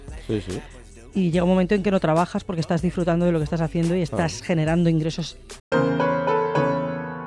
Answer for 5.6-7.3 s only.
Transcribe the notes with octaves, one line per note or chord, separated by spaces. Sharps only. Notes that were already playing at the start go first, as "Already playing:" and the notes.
E2 C#3 E3 A#4 C5
B4 C#5
A4 B4
E2 C#3 E3 B4 C#5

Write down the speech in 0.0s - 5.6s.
Sí, sí. Y llega un momento en que no trabajas porque estás disfrutando de lo que estás haciendo y estás generando ingresos